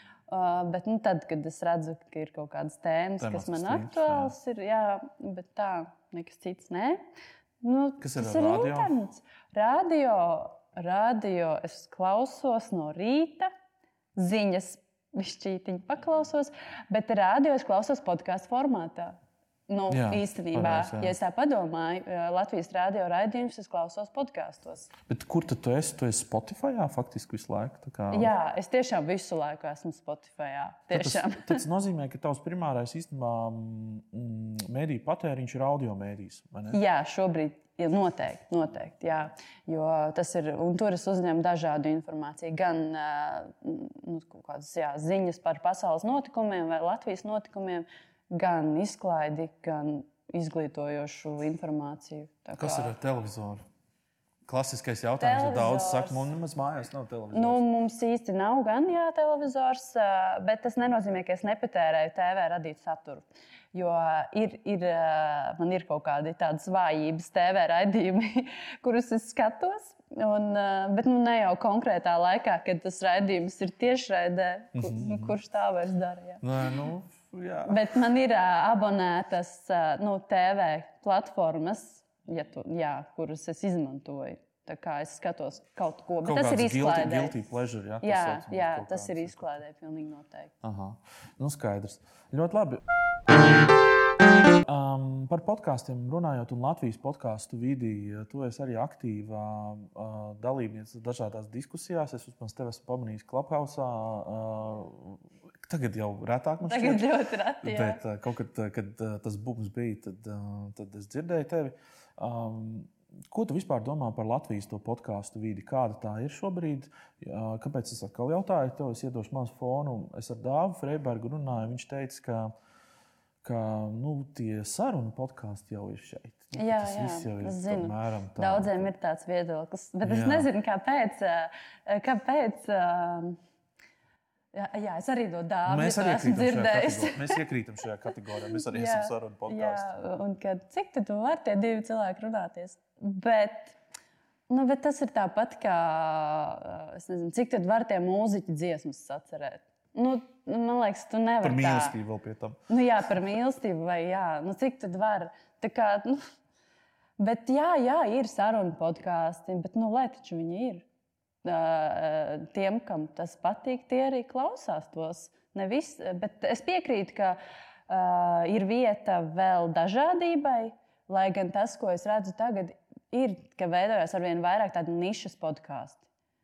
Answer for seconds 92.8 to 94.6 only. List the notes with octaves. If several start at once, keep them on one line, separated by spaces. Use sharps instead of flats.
F5
A#2 D3 D#3 G5
G4 A4 C5
F#3 G#3 G5
F3 D4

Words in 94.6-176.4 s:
Um, par podkāstiem runājot, un Latvijas podkāstu vidī, tu esi arī aktīva uh, dalībniece dažādās diskusijās. Es vismaz tevi esmu pamanījis Clubhouse. Uh, Tagad jau retāk šķiet. Tagad ļoti reti. Bet uh, kaut kad, kad uh, tas bums bija, tad, uh, tad es dzirdēju tevi. Um, Ko tu vispār domā par Latvijas podkāstu vidi? Kāda tā ir šobrīd? Kāpēc es atkal jautāju tev? Es iedošu mazu fonu. Es ar Dāvu Freibergu runāju. Viņš teica, ka, ka nu, tie sarunu podkāsti jau ir šeit. Nu, jā, jā ir, es zinu. Tā. Daudziem ir tāds viedoklis, bet jā. es nezinu, kāpēc. kāpēc Jā, jā, es arī to dāvanu. Mēs arī esam dzirdējuši. Mēs iekrītam šajā kategorijā. Mēs arī jā, esam sarunu podkāstā. Un kad, cik tu vari tie divi cilvēki runāties? Bet, nu, bet tas ir tāpat kā, nezinu, cik tad var tie mūziķi dziesmas atcerēt. Nu, man liekas, tu nevari. Par mīlestību vēl pie tam. Nu, jā, par mīlestību, vai jā, nu, cik tad var. Tā kā, nu, bet jā, jā, ir sarunu podkāsti, bet nu, lai taču viņi ir. Tiem, kam tas patīk, tie arī klausās tos. Nevis, bet es piekrītu, ka uh, ir vieta vēl dažādībai, lai gan tas, ko es redzu tagad, ir, ka veidojas ar vien vairāk tādu nišas podkāstu,